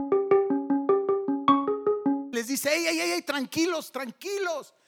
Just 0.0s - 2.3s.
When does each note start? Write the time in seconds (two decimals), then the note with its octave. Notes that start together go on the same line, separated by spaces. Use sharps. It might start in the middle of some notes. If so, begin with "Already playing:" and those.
Already playing: C#4
0.12 G4
0.31 G4
0.50 C#4
0.70 C#4
0.89 G4
1.09 G4
1.28 C#4
1.48 C#4 C#6
1.68 G#4
1.87 G#4
2.06 C#4